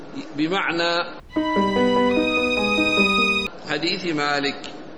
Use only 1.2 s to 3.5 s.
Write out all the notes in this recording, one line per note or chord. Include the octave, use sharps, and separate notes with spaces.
D#4 B5
G3
B3
B3
D#4 D#6
B3
G#3
D#4
G3
A#3